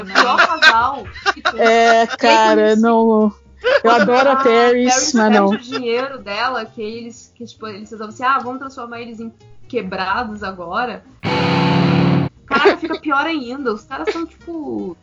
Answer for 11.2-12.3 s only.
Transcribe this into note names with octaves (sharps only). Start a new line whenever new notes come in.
G2 C#3 F3 F#4 B4 A5